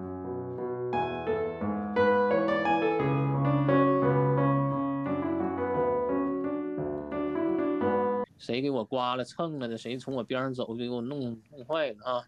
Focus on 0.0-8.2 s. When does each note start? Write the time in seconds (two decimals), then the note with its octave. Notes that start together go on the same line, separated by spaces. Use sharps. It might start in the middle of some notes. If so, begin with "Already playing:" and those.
Already playing: F#2
0.24 B2
0.58 B2
0.93 E2 G#5
1.27 E2 A4
1.61 G#2
1.96 G#2 B4
2.31 E3 C#5
2.48 D5
2.65 E3 G#5
2.82 A4
2.99 C#2 G#4
3.34 C#3
3.45 D4
3.68 F#3 C#4
4.02 C#2 B3
4.37 C#3 C#4
4.72 C#3
5.06 F#2 D4
5.22 E4
5.40 F#2 F#4
5.58 B3
5.74 D2 B3
6.09 F#3 C#4
6.44 F#3 D4
6.78 D2
7.12 F#3 D4
7.35 E4
7.47 F#3
7.58 D4
7.81 G#2 B3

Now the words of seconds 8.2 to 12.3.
谁给我刮了蹭了的？谁从我边上走就给我弄弄坏了啊？